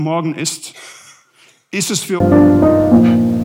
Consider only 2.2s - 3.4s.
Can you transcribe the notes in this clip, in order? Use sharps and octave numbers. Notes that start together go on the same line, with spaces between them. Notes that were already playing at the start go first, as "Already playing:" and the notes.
Already playing: G2 F3 F4
D4
D#4
A#2 F3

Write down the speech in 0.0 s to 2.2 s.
Morgen ist, ist es für